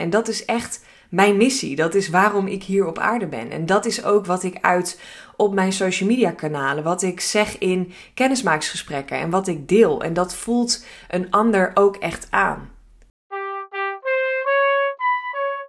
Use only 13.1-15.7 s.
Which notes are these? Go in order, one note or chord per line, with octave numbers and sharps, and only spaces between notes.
G4
G4
C5
C#5
B5
C#5